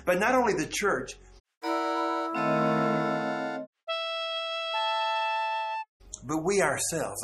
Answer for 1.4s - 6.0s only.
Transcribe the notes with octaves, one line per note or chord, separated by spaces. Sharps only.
E4 A#4 D5 F#5 B5
D#3 A3 C4 A4 C#5 D#5 F5 F#5
E5
A5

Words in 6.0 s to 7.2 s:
but we ourselves.